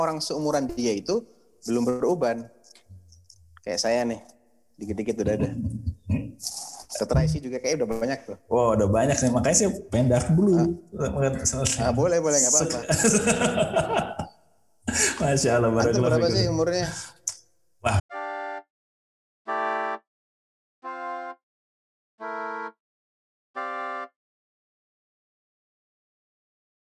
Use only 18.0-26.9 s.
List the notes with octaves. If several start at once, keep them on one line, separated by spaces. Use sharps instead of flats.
D4 G4 D5 F5
A3 E4 G4 D5
C4 F4 C5 F5
A3 E4 A#4
C4 G4 D5 F5